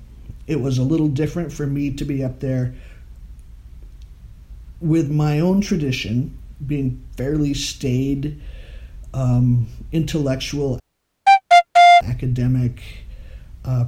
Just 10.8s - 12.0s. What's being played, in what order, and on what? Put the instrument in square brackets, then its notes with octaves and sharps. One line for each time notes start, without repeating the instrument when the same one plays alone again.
[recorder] G5
F5
F5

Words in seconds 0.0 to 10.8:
it was a little different for me to be up there with my own tradition, being fairly staid, um, intellectual,